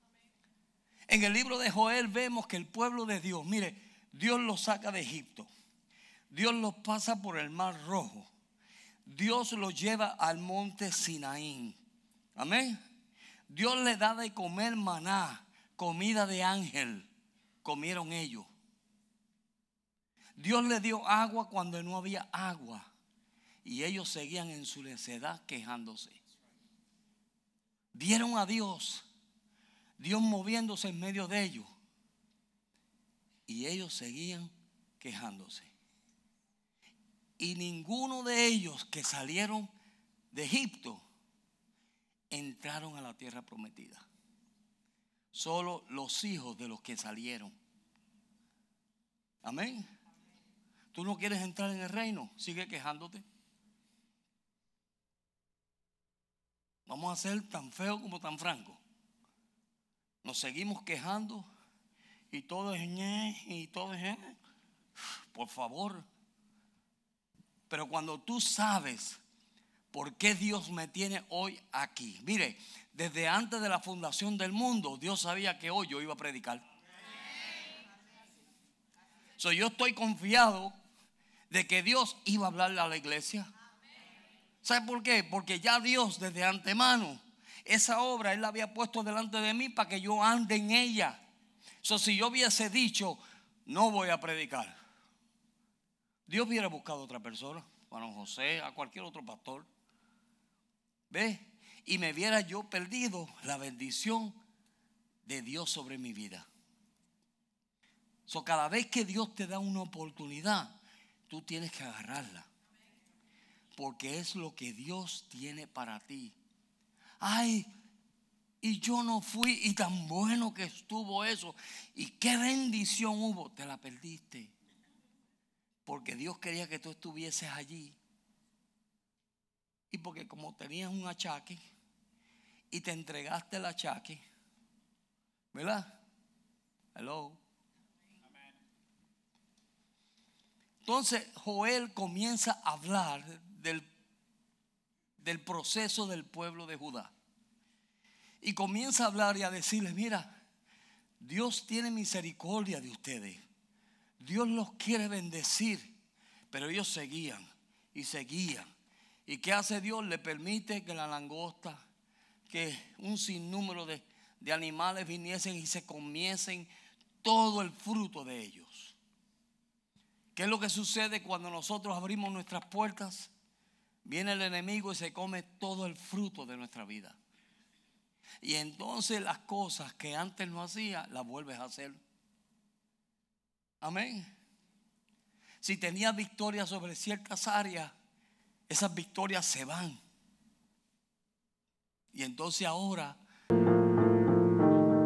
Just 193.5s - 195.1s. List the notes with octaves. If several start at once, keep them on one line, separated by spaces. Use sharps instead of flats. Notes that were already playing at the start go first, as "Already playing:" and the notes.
Already playing: A2 F3 A#3
A2 F3 A#3
A2 F3 A#3
A2 F3 A#3
D#3 A3 D#4 G4
D#3 A3